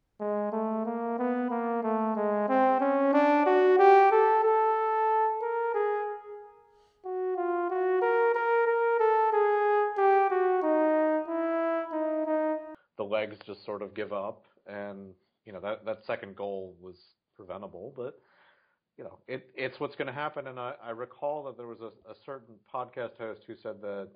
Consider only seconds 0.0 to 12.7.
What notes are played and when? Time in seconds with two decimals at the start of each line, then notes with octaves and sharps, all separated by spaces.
0.20 G#3
0.52 A3
0.86 A#3
1.18 B3
1.51 A#3
1.83 A3
2.16 G#3
2.48 C4
2.80 C#4
3.13 D4
3.46 F#4
3.79 G4
4.11 A4
4.43 A4
5.41 A#4
5.74 G#4
7.05 F#4
7.36 F4
7.70 F#4
8.02 A#4
8.35 A#4
8.66 A#4
9.00 A4
9.33 G#4
9.97 G4
10.30 F#4
10.62 D#4
11.28 E4
11.92 D#4
12.26 D#4